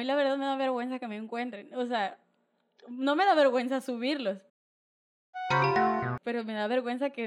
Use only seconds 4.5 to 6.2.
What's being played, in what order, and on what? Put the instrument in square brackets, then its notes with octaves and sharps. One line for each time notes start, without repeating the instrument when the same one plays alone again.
[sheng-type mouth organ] F#5
[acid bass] C#3 [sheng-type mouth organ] F#4 C5 B5 [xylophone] A#5 F6 C#7
[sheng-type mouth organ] F4 [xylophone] G4 B5
[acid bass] A3 [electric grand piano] F#5 [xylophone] A#6
[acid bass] B2